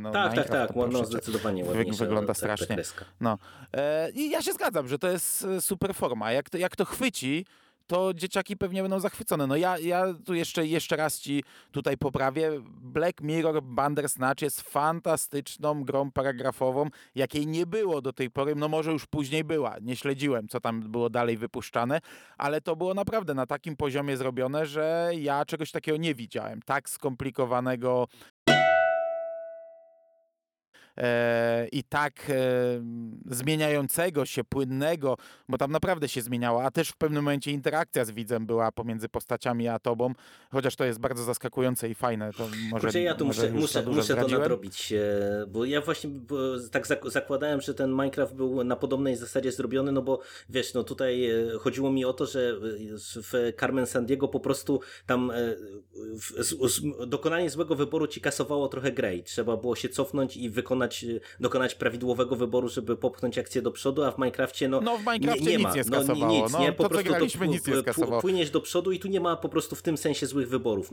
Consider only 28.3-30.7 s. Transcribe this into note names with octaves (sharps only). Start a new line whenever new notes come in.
E5 F#5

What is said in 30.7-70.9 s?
e, i tak e, zmieniającego się, płynnego, bo tam naprawdę się zmieniało, a też w pewnym momencie interakcja z widzem była pomiędzy postaciami a tobą, chociaż to jest bardzo zaskakujące i fajne. To może, Kurczę, ja tu muszę, muszę, muszę to nadrobić, e, bo ja właśnie tak zak- zakładałem, że ten Minecraft był na podobnej zasadzie zrobiony, no bo wiesz, no tutaj e, chodziło mi o to, że e, w Carmen Sandiego po prostu tam dokonanie złego wyboru ci kasowało trochę grę i trzeba było się cofnąć i wykonać, dokonać prawidłowego wyboru, żeby popchnąć akcję do przodu, a w Minecrafcie no, No, w Minecrafcie nie, nie nic ma. nie no, nic, No, nie, to, po co prostu to nic nie skasowało. Płyniesz do przodu i tu nie ma po prostu w tym sensie złych wyborów.